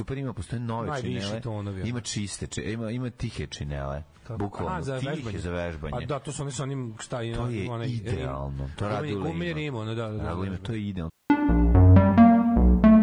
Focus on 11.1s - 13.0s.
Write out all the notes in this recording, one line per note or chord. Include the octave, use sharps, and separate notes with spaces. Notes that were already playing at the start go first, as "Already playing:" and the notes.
D4
A#1
F#2
G3
A#3
B1
A3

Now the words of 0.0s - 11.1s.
super, ima, postoje nove činele. Ima čiste, či- ima, ima tihe činele. Bukvalno, A, za tihe vežbanje. za vežbanje. Pa da, to su oni sa onim šta je To je onaj idealno. To radi. Rima, ono, da, da, da. To je idealno.